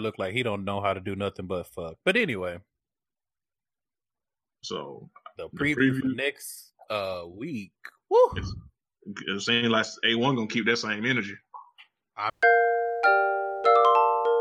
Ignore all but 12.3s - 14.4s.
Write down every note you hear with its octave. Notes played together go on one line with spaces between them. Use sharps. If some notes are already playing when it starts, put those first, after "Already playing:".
A#4 F5 G6
G4 D5 G5 F6
A#4 D5 F5 E6
D6
C6
A5
A#4